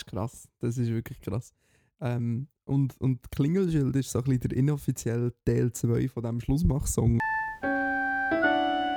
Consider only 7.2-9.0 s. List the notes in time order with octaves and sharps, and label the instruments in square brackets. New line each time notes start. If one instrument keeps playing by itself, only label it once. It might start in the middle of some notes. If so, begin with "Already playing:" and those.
Already playing: [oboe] A5
[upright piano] C#4 [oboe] G5
[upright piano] E4
[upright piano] D4 [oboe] F#5